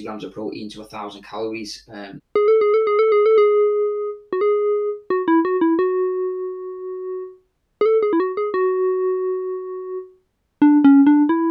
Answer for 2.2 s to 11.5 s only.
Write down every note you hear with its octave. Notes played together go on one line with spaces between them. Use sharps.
G#4
A4
G#4
A4
G#4
A4
G#4
A4
G#4
F#4
G#4
F#4
E4
F#4
E4
F#4
G#4
A4
G#4
E4
F#4
G#4
F#4
D4
C#4
D4
E4